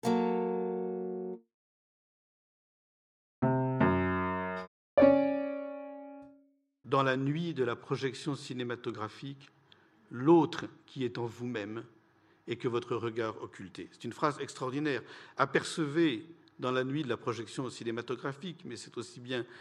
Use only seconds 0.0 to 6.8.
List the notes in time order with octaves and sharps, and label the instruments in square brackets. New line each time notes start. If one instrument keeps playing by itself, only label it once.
[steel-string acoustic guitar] F#3 A#3 A4
[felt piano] C3
F#2
[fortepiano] C#4 C#5 D5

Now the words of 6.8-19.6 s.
dans la nuit de la projection cinématographique, l'autre qui est en vous-même et que votre regard occulté. C'est une phrase extraordinaire. Apercevez dans la nuit de la projection cinématographique, mais c'est aussi bien